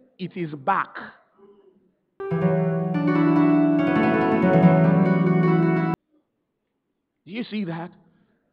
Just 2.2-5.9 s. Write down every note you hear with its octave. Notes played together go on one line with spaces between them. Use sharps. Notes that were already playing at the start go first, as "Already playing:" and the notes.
Already playing: G4
E3
F#3
D4
F#4
E4
E4
C#4
B3
A3
B3
A3
B3
A3
F#3
E3
F#3
G3
F#4
F#4
E4 F#4
F#4
E4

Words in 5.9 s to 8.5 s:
Do you see that?